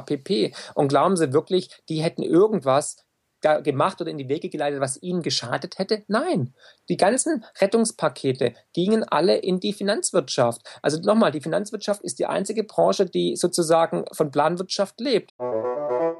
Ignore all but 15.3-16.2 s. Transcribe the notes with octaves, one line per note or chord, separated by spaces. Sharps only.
B2
A2
B2
D3
B2
E3